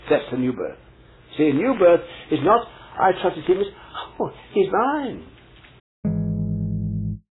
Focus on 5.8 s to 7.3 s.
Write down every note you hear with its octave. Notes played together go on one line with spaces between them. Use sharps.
G#1 E3 G#3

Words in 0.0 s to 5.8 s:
That's the new birth. See, a new birth is not, I trusted him as, oh, he's mine.